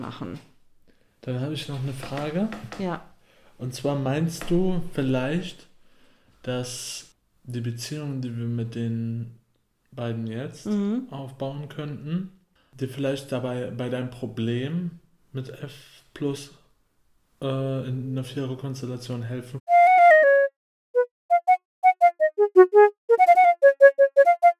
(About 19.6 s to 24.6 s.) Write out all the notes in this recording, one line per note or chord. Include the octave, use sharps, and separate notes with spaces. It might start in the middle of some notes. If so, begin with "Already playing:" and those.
F5
F#5
F5
D#5
C#5
B4
F5
F#5
F#5
F5
D#5
G#4
F#4
G#4
A#4
F#5
F5
F#5
F5
C#5
C#5
C#5
C#5
F5
F5